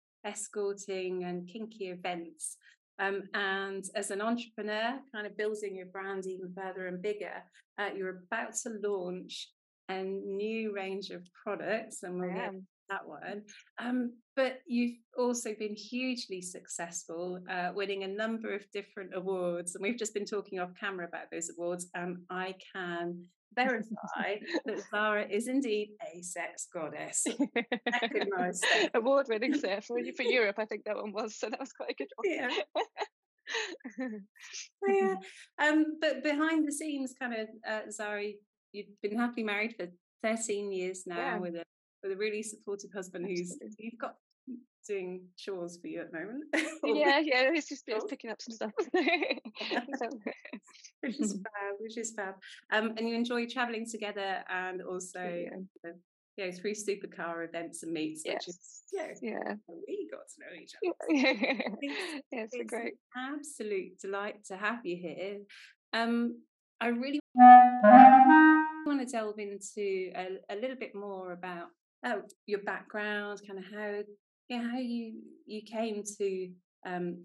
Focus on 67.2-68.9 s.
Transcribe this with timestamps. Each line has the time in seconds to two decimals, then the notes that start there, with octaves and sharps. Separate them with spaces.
67.38 B3
67.83 G#3
67.90 B3
67.96 C4
68.12 C4
68.26 D#4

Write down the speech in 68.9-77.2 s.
want to delve into a, a little bit more about oh, your background, kind of how yeah how you you came to um,